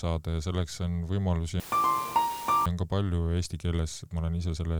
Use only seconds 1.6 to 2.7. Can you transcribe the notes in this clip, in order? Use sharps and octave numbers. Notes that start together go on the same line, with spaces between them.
D6
C6
A#5
D6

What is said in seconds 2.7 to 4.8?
on ka palju eesti keeles, ma olen ise selle